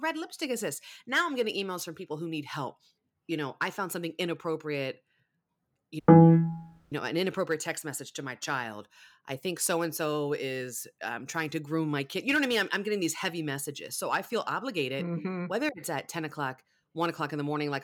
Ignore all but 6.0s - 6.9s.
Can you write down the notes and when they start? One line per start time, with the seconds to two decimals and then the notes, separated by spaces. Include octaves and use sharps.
6.08 E3